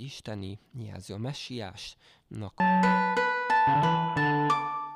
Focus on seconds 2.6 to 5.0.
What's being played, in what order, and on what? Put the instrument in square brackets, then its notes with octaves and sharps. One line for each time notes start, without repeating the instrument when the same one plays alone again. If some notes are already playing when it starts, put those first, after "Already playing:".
Already playing: [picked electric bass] F#3 [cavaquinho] A5
[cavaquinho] B4
B4
A5
[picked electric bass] C#3
D3
[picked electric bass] E3 [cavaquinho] B4
[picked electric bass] D3 [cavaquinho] A5
[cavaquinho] D6